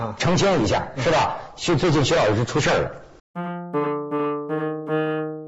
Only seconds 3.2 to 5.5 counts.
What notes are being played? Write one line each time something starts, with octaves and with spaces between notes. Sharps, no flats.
F3
D3
D3
D#3
D#3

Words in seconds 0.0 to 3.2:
澄清一下，是吧？徐最近徐老师出事了。